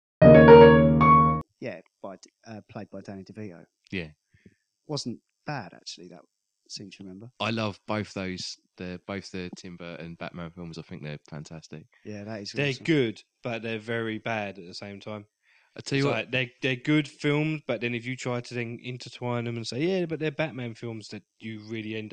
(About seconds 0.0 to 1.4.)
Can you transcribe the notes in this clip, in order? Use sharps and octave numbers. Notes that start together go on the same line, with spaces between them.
D#2 C#3 A#3 D#5
C#5
A#4
C#5
C#6